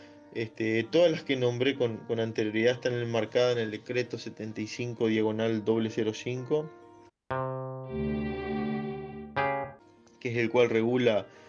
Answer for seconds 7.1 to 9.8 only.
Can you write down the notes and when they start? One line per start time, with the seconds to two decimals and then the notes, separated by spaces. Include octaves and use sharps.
7.31 C3
7.88 D2 G4
9.37 C#3 G4 G#4